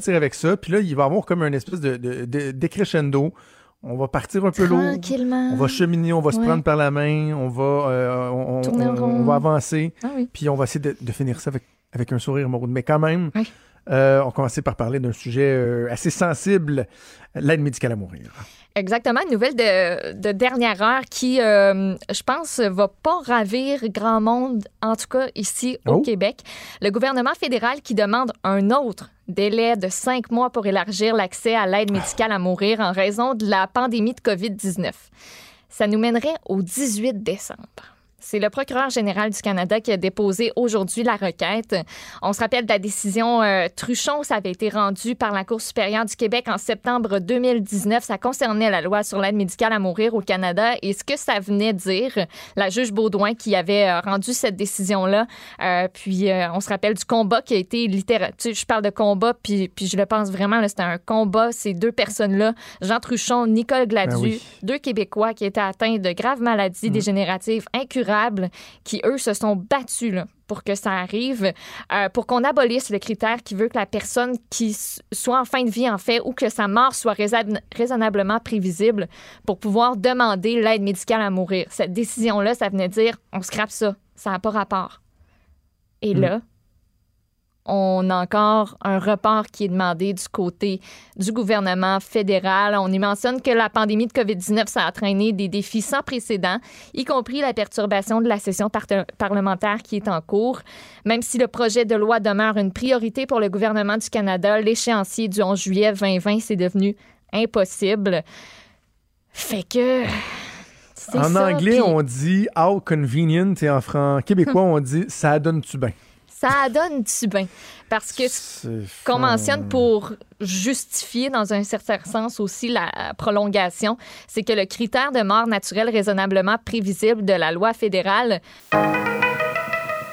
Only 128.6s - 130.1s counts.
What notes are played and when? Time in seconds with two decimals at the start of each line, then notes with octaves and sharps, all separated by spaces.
128.72 G#2 D#3 G#3 D#5
128.84 D#5
128.94 B4
129.06 A#4
129.22 B4
129.40 D#5
129.56 E5
129.73 E5
129.89 D#5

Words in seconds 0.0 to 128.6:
partir avec ça. Puis là, il va y avoir comme un espèce de, de, de- décrescendo. On va partir un peu lourd. Tranquillement. On va cheminer, on va se prendre par la main, on va, euh, on, va avancer, Ah oui. puis on va essayer de, de finir ça avec, avec un sourire morose. Mais quand même, Oui. euh, on va commencer par parler d'un sujet euh, assez sensible, l'aide médicale à mourir. Exactement, une nouvelle de, de dernière heure qui, euh, je pense, va pas ravir grand monde, en tout cas ici au Oh. Québec. Le gouvernement fédéral qui demande un autre délai de cinq mois pour élargir l'accès à l'aide médicale à mourir en raison de la pandémie de COVID-19. Ça nous mènerait au 18 décembre. C'est le procureur général du Canada qui a déposé aujourd'hui la requête. On se rappelle de la décision euh, Truchon, ça avait été rendu par la Cour supérieure du Québec en septembre 2019. Ça concernait la loi sur l'aide médicale à mourir au Canada et ce que ça venait dire, la juge Baudouin qui avait euh, rendu cette décision-là. Euh, puis on se rappelle du combat qui a été littéral. Tu sais, je parle de combat, puis, puis je le pense vraiment, c'était un combat, ces deux personnes-là, Jean Truchon, Nicole Gladu, Ben oui. deux Québécois qui étaient atteints de graves maladies dégénératives incurables qui, eux, se sont battus là, pour que ça arrive, euh, pour qu'on abolisse le critère qui veut que la personne qui soit en fin de vie, en fait, ou que sa mort soit raisonn- raisonnablement prévisible pour pouvoir demander l'aide médicale à mourir. Cette décision-là, ça venait dire on scrape ça, ça n'a pas rapport. Et là, on a encore un report qui est demandé du côté du gouvernement fédéral. On y mentionne que la pandémie de COVID-19, ça a entraîné des défis sans précédent, y compris la perturbation de la session par- parlementaire qui est en cours. Même si le projet de loi demeure une priorité pour le gouvernement du Canada, l'échéancier du 11 juillet 2020, c'est devenu impossible. Fait que... En ça, anglais, on dit how convenient et en fran- québécois, on dit ça donne-tu bien? Ça donne du bien. Parce que ce qu'on mentionne pour justifier, dans un certain sens aussi, la prolongation, c'est que le critère de mort naturelle raisonnablement prévisible de la loi fédérale,